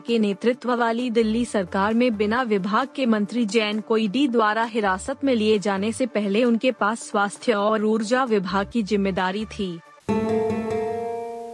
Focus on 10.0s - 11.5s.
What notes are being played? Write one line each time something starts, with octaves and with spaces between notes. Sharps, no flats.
A3
A#3
A3
A#3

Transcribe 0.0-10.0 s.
के नेतृत्व वाली दिल्ली सरकार में बिना विभाग के मंत्री जैन को ईडी द्वारा हिरासत में लिए जाने से पहले उनके पास स्वास्थ्य और ऊर्जा विभाग की ज़िम्मेदारी थी।